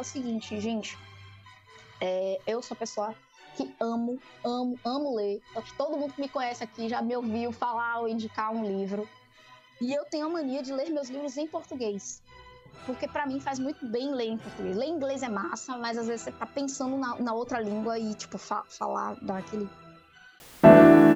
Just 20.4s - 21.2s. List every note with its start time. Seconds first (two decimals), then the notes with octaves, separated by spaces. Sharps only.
20.63 E3 A3 D4 F#4 E5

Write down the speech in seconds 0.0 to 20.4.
seguinte, gente. É, eu sou pessoa que amo, amo, amo ler. Todo mundo que me conhece aqui já me ouviu falar ou indicar um livro. E eu tenho a mania de ler meus livros em português. Porque para mim faz muito bem ler em português. Ler em inglês é massa, mas às vezes você tá pensando na, na outra língua e, tipo, fa falar daquele.